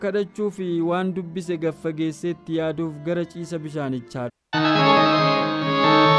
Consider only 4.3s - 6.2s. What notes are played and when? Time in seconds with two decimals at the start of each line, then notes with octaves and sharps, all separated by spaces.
4.53 D#3 F#5 A5
4.64 E5 G#5
4.75 G#3 E5 G#5
4.78 C#4
4.86 A4 C#5
4.97 D#3 D#5
5.05 E5
5.12 C5 D#5
5.18 G#3 C#4
5.40 D#3
5.62 G#3 C#4
5.83 D#3 A4 C#5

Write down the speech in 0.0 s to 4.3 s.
kadhachuu fi waan dubbise gaffageesseetti yaaduuf gara ciisa bishaanichaa